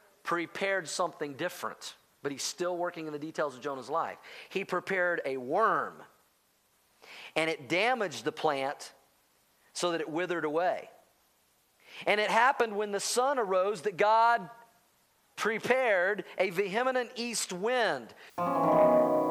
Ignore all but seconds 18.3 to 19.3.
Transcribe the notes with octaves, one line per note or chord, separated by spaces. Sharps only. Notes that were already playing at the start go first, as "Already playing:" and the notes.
F3
C#4
E3
D#3
B2